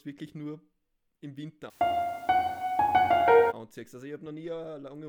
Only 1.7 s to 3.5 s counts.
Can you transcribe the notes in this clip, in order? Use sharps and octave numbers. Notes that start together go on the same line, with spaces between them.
F5
F#5
G#5
F#5
F5
A#4